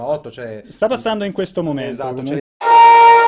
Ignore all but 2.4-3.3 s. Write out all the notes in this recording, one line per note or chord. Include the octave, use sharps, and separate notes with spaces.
A#4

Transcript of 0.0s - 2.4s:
8. Cioè... Sta passando in questo momento. Esatto, comunque.